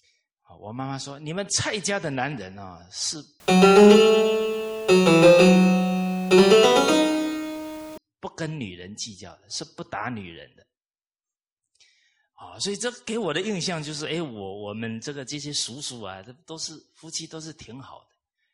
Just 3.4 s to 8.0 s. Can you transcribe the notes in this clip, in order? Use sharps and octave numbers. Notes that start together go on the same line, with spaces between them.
F#3
G3
G#3
A3
F#3
E3
F3
F#3
F#3
G3
A3
B3
C#4
D#4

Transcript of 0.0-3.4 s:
我妈妈说：“你们蔡家的男人啊，是